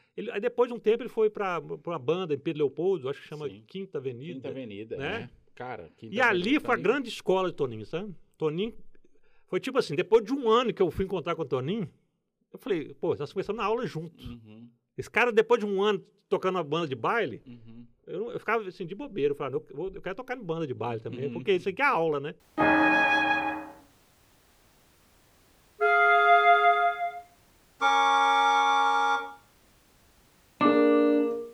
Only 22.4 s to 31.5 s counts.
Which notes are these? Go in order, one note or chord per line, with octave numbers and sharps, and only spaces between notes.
F#1 D#2 D#4 G#5
G#4 F5
C#4 A#4 C#6 D6
A#3 D4 G#4 D6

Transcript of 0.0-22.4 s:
ele, aí depois de um tempo ele foi para uma banda em Pedro Leopoldo, acho que chama Sim. Quinta Avenida. Quinta Avenida, né? né? Cara, Quinta E ali foi a grande escola de Toninho, sabe? Toninho. Foi tipo assim, depois de um ano que eu fui encontrar com o Toninho, eu falei, pô, nós começamos na aula juntos. Uhum, Esse cara, depois de um ano tocando uma banda de baile, uhum, eu, eu ficava assim, de bobeira. Eu falava, eu, eu quero tocar em banda de baile também, Uhum. porque isso aqui é aula, né?